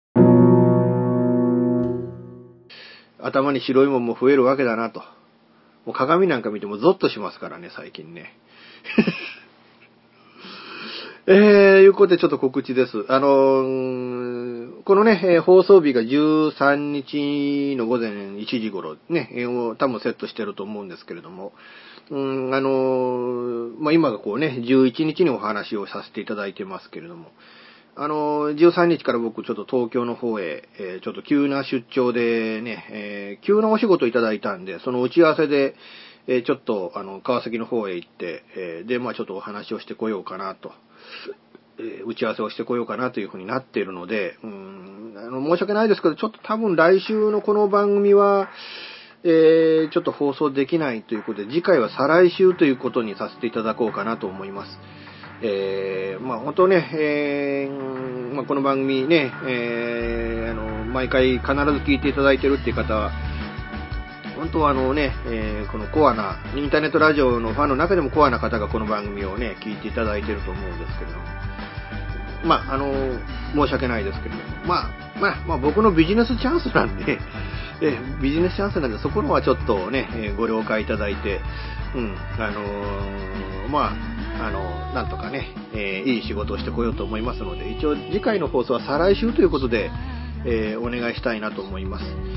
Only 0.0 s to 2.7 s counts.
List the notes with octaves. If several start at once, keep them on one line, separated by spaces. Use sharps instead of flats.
B2 F3 F#3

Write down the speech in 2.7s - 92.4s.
頭に白いもんも増えるわけだなと。もう鏡なんか見てもゾッとしますからね、最近ね。えー、いうことでちょっと告知です。あのー、このね、えー、放送日が13日の午前1時頃ね、えー、多分セットしてると思うんですけれども、うん、あのー、まあ、今がこうね、11日にお話をさせていただいてますけれども、あのー、13日から僕ちょっと東京の方へ、え、ちょっと急な出張でね、え、急なお仕事いただいたんで、その打ち合わせで、え、ちょっと、あの、川崎の方へ行って、え、で、まあちょっとお話をしてこようかなと。え打ち合わせをしてこようかなというふうになっているので、うん、あの申し訳ないですけど、ちょっと多分来週のこの番組は、えー、ちょっと放送できないということで、次回は再来週ということにさせていただこうかなと思います。えー、まあ本当ね、えー、まあ、この番組ね、えー、あの、毎回必ず聞いていただいてるっていう方は、本当はあのね、えー、このコアな、インターネットラジオのファンの中でもコアな方がこの番組をね、聞いていただいてると思うんですけれども、まあ、あの、申し訳ないですけれども、まあ、まあ、まあ、僕のビジネスチャンスなんで、えビジネスチャンスなんで、そこのはちょっとね、えご了解いただいて、うん、あのー、まあ、あの、なんとかね、えー、いい仕事をしてこようと思いますので、一応次回の放送は再来週ということで、え、お願いしたいなと思います。